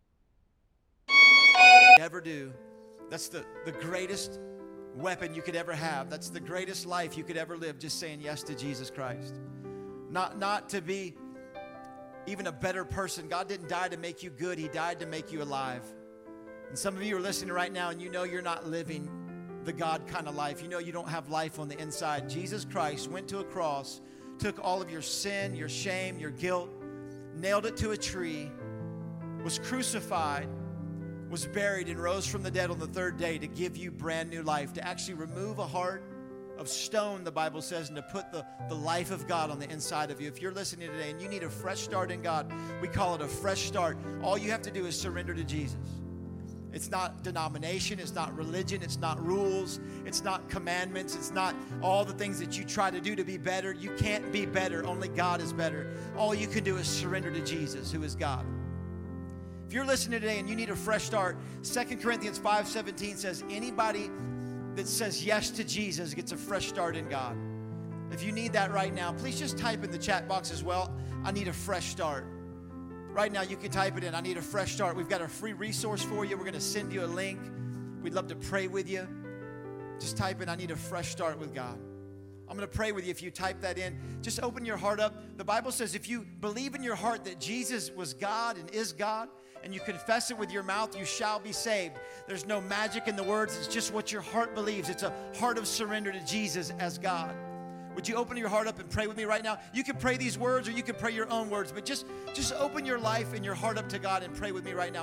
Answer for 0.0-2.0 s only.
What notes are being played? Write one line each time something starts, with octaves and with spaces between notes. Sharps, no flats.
C#6
F#5 D#7